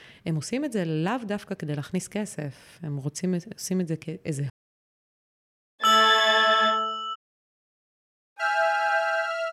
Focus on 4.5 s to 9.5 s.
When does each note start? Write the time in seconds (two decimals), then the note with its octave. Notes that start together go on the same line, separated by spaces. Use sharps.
5.84 A3 E6 G#6 A6 F#7
8.39 E5 G#5 F6 G6